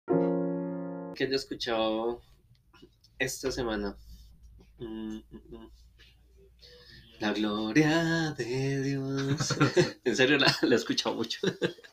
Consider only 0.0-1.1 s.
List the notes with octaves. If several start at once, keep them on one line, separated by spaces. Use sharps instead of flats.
F3 C#4 F4 A#4